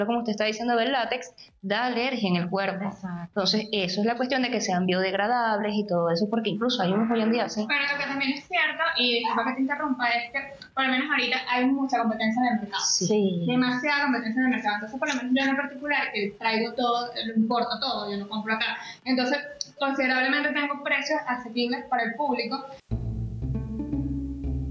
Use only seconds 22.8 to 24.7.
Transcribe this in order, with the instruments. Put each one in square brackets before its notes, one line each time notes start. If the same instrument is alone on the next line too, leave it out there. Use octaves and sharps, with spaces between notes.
[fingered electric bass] A#1 A2
C2 C3
A3
D4
C2 C3 C#4
C#2 C3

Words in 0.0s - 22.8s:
como usted está diciendo del látex, da alergia en el cuerpo. Exacto. Entonces, eso es la cuestión de que sean biodegradables y todo eso, porque incluso hay unos hoy en día así. Pero lo que también es cierto, y disculpa que te interrumpa, es que por lo menos ahorita hay mucha competencia en el mercado. Sí. Demasiada competencia en el mercado. Entonces, por lo menos yo en particular, que traigo todo, lo importo todo, yo no compro acá. Entonces, considerablemente tengo precios asequibles para el público,